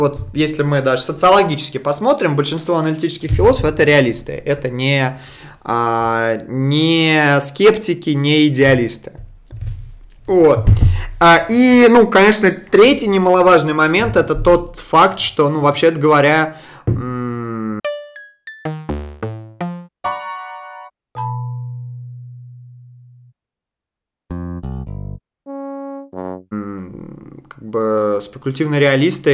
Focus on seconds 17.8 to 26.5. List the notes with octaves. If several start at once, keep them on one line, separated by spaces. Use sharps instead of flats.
D5
G#6
A6
D#3
D2
A2
F3
D5 F#5 A#5 B5 C#6
B2 A5 B5
F2
C2
G1
C#4
F#2